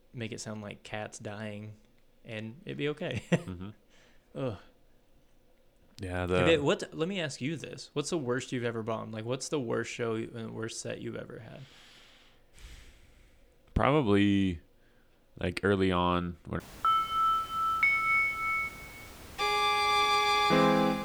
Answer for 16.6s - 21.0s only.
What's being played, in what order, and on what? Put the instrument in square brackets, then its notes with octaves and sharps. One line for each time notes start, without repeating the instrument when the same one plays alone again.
[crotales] E6
C#7
[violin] G#4 D6
[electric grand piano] E3 G#3 C4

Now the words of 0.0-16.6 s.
make it sound like cats dying, and it'd be okay. Mhm. Ugh. Yeah, the what? Let me ask you this: What's the worst you've ever bombed? Like, what's the worst show and worst set you've ever had? probably like early on when